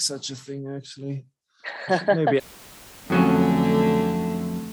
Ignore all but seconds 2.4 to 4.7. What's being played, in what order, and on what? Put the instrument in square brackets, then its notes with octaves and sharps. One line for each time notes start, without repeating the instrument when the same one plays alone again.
[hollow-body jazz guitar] F2 F#3 C#4 [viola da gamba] D3 A3